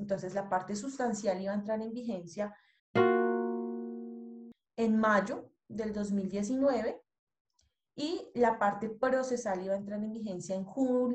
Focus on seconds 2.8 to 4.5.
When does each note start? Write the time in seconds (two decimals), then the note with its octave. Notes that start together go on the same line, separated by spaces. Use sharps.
2.95 A#3 F4 F#4